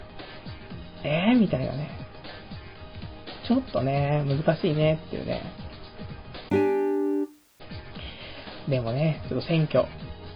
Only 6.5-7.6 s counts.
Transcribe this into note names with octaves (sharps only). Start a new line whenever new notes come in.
D4 G4 G#5